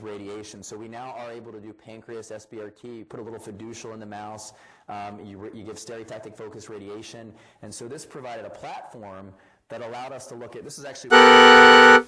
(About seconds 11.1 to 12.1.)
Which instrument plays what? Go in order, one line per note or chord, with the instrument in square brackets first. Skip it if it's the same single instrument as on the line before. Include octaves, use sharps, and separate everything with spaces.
[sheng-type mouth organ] B3 G4 A4 A#4 F#5 F#6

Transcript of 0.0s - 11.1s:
radiation. So we now are able to do pancreas SBRT. Put a little fiducial in the mouse. Um, you, you give stereotactic focused radiation. And so this provided a platform that allowed us to look at this is actually